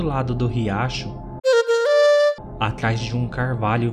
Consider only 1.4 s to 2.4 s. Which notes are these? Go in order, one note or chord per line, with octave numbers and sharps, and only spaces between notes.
C5
A#4
A#4
D5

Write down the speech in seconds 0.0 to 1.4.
lado do riacho,